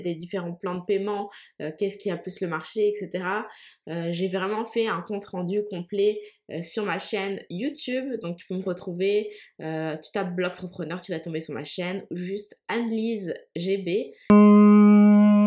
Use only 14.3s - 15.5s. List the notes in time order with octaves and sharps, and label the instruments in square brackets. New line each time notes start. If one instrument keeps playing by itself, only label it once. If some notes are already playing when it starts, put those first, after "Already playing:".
Already playing: [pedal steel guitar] G#3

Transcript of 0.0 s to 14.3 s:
des différents plans de paiement, euh, qu'est-ce qui a plus le marché, etc. Euh, j'ai vraiment fait un compte rendu complet sur ma chaîne YouTube, donc tu peux me retrouver, tu tapes blog entrepreneur, tu vas tomber sur ma chaîne, ou juste Annelise GB,